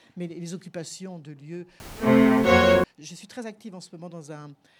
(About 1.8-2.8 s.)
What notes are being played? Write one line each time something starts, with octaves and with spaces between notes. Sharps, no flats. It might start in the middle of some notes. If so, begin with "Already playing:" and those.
C3 A3
F2 F#3 A#3 F#4 C5 C#5